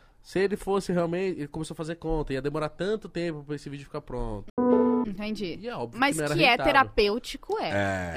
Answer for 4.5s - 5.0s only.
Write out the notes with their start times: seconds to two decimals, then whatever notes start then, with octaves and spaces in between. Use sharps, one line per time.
4.58 B3
4.72 A4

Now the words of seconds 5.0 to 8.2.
Entendi. E é óbvio Mas que que, é rentável. terapêutico, é.